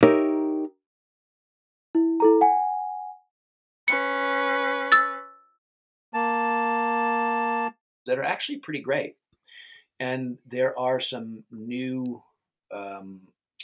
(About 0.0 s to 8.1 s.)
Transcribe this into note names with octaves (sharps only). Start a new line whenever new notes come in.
D#4 G4 A#4 C#5 E5
E4
E4 A4 A#5
F#5 G#5
C#4 B4 C#7
E6 A6
A#3 A5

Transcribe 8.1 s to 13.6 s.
that are actually pretty great and there are some new um,